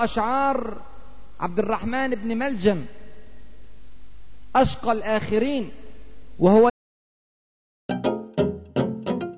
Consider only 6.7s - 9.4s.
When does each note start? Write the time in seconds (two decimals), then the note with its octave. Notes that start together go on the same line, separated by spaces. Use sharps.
7.90 B1 G5
8.04 A3 C4 D#4 F4 G#4
8.38 E2 G2 F#3 G#3
8.76 C2 A2 F3 F#3 A3
9.07 G#2 F#3 A#3 B3
9.21 F4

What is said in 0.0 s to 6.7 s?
أشعار عبد الرحمن بن ملجم أشقى الآخرين وهو